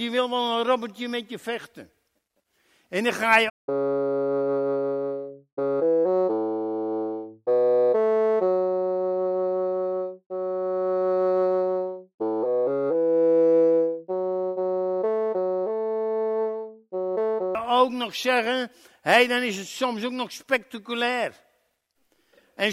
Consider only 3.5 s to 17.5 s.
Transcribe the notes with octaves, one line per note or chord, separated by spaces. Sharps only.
C#3
C#3
E3
F#3
A2
B2
A3
F#3
F#3
A2
B2
C#3
E3
F#3
F#3
A3
F#3
A3
F#3
A3
F#3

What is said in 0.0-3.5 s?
die wil wel een robbertje met je vechten. En dan ga je